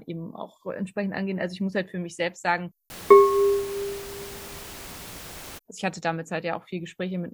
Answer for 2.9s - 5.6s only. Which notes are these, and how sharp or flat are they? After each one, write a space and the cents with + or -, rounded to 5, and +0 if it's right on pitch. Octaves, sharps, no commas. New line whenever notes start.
G4 +30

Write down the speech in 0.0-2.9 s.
eben auch entsprechend angehen. Also ich muss halt für mich selbst sagen,